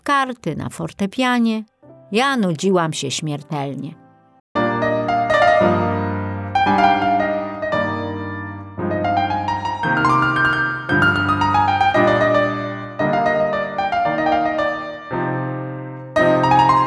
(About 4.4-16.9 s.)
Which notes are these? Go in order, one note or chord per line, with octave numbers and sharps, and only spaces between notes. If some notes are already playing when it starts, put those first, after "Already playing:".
A#2 G3 A#3 D4 D5
D#5
F5
D#5
D5
F5
D#5
G2 F3 A#3
G5
G#2 G3 D4 G#5
F5
G5
F5
D#5
D#5
G2 D#3 A#3 D5
G2 F3 G#3 C4 D#4
D#5
F5
G5
G#5
A#5
A#5
C3 D#3 A#3 G6
F6
C6
D6
F6
G6
F6
G6
G2 D3 F3 G6
F6
F6
D#6
A#5
G#5
G5
G5
A#2 G3 D4 D#5
D5
D#5
D5
D3 G3 A#3 D4 D#5
F5
D#5
D#5
D5
G5
F5
D#3 A#3 D#4 D5
D#5
G5
F5
D#5
D5
C3 F3 C4 D#4
C3 F3 C4 D#4 D#5
A#5
G#5
A#5
C6